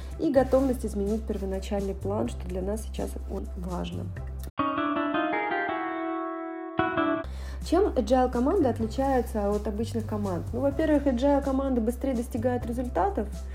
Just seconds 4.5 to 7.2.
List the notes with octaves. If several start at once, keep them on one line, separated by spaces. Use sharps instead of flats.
C#4 D#4
D4 E4
D4 E4
D#4 F4
G#4 A#4
F4 G4
E4 F#4
E4 F#4
D4 E4